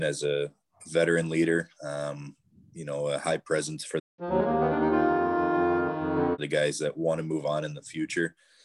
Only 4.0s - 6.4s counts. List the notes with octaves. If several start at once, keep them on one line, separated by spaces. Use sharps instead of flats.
F3
D#2 F#3
G#3
D#2 A#3
D#3 B3
D4
D#2
D#4
D#3 F4
F2
D#3
F2
F2
D#3
D#3
F2
D3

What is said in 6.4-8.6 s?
the guys that want to move on in the future.